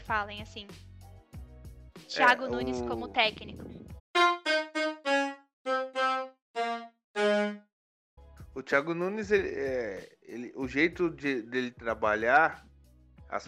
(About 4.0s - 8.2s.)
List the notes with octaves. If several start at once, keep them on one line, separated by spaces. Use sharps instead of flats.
F4
D#4
D#4
C#4
C4
C4
A#3
G#3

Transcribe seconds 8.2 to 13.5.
O Thiago Nunes, ele, é, ele- o jeito de, dele trabalhar, as